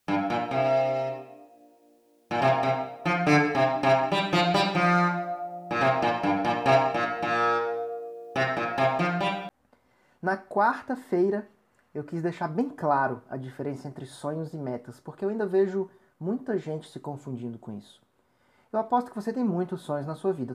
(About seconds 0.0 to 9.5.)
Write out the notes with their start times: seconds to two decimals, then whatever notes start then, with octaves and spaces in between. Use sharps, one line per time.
0.08 G2
0.30 A#2
0.51 C3
2.31 A#2
2.42 C3
2.63 C3
3.05 F3
3.27 D3
3.55 C3
3.83 C3
4.12 G3
4.33 F3
4.54 G3
4.75 F3
5.71 A#2
5.81 C3
6.02 A#2
6.23 G2
6.45 A#2
6.66 C3
6.94 A#2
7.22 A#2
8.36 C3
8.57 A#2
8.78 C3
8.99 F3
9.21 G3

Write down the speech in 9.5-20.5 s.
Na quarta-feira, eu quis deixar bem claro a diferença entre sonhos e metas, porque eu ainda vejo muita gente se confundindo com isso. Eu aposto que você tem muitos sonhos na sua vida.